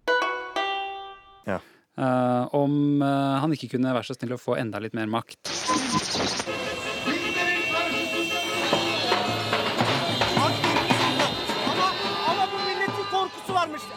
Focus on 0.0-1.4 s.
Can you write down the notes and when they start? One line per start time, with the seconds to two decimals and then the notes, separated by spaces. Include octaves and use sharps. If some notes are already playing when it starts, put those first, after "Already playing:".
0.08 B4
0.22 F#4
0.56 G4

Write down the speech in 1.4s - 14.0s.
Ja. Eh, om uh, han ikke kunne være så snill å få enda litt mer makt. Ama, ama bu milletin korkusu varmış.